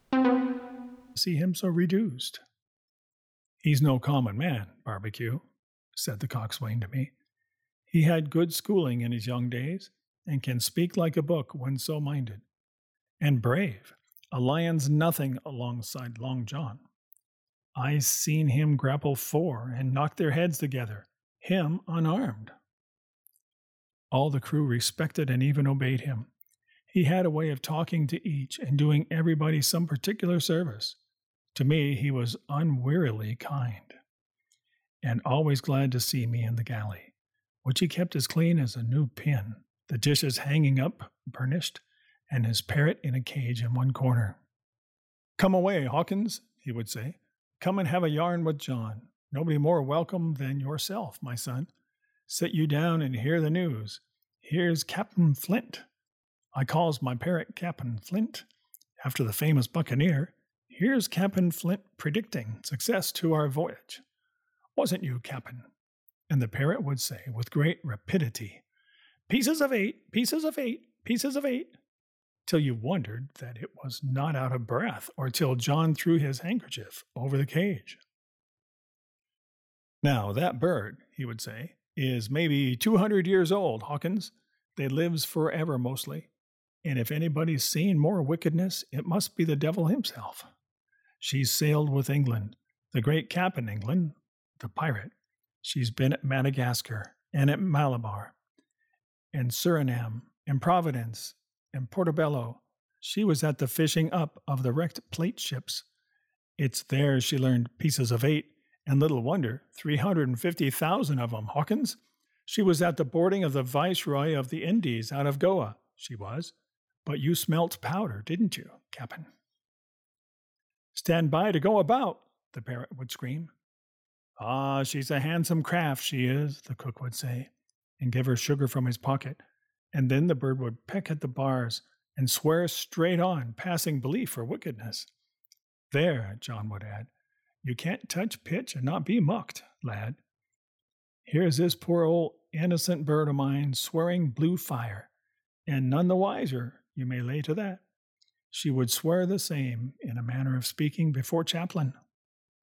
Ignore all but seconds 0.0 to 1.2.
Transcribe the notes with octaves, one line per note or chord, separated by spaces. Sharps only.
C4
B3